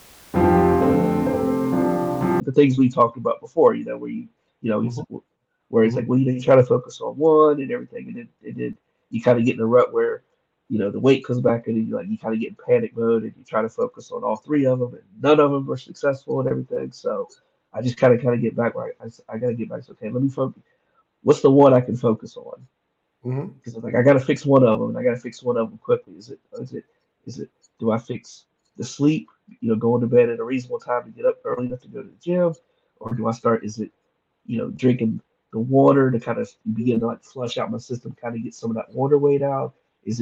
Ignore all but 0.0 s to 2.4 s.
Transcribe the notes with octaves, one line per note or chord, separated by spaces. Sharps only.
F1 F2 F3 C4 G4
F2 D3 A3 C4
C3 A3 C4 A4 C5
C3 F3 D4
C3 F3